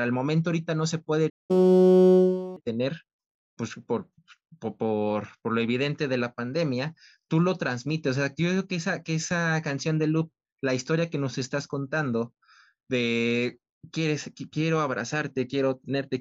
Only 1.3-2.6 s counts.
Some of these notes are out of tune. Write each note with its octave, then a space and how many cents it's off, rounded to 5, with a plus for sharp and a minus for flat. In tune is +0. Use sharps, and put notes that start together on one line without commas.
F#3 -5